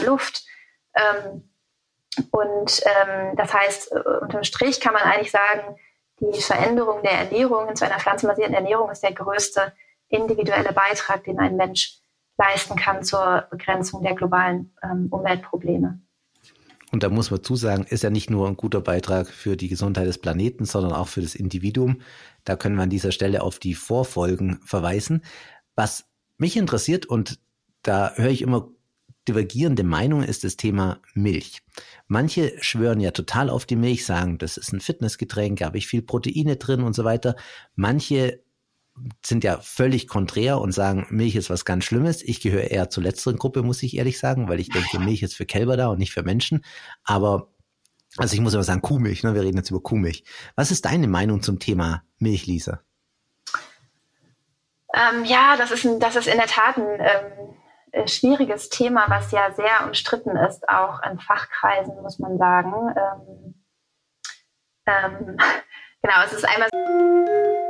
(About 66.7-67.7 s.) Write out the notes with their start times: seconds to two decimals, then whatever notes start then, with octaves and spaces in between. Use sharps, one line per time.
66.73 F#4 F5
66.86 F4
67.00 F4
67.27 G#4
67.45 F#4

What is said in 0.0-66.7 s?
Luft. Ähm, und ähm, das heißt, äh, unterm Strich kann man eigentlich sagen, die Veränderung der Ernährung zu einer pflanzenbasierten Ernährung ist der größte individuelle Beitrag, den ein Mensch leisten kann zur Begrenzung der globalen ähm, Umweltprobleme. Und da muss man zusagen, ist ja nicht nur ein guter Beitrag für die Gesundheit des Planeten, sondern auch für das Individuum. Da können wir an dieser Stelle auf die Vorfolgen verweisen. Was mich interessiert und da höre ich immer divergierende Meinungen ist das Thema Milch. Manche schwören ja total auf die Milch, sagen, das ist ein Fitnessgetränk, habe ich viel Proteine drin und so weiter. Manche sind ja völlig konträr und sagen, Milch ist was ganz Schlimmes. Ich gehöre eher zur letzteren Gruppe, muss ich ehrlich sagen, weil ich denke, Milch ist für Kälber da und nicht für Menschen. Aber, also ich muss aber sagen, Kuhmilch, ne? wir reden jetzt über Kuhmilch. Was ist deine Meinung zum Thema Milch, Lisa? Ähm, ja, das ist, ein, das ist in der Tat ein ähm, schwieriges Thema, was ja sehr umstritten ist, auch in Fachkreisen, muss man sagen. Ähm, ähm Genau, es ist einmal